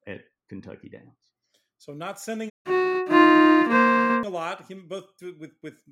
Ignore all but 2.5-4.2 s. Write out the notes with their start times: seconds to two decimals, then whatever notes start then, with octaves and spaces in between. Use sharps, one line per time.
2.67 F#4
3.09 D#4 F4
3.68 A#3 C5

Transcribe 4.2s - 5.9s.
a lot. Him both with with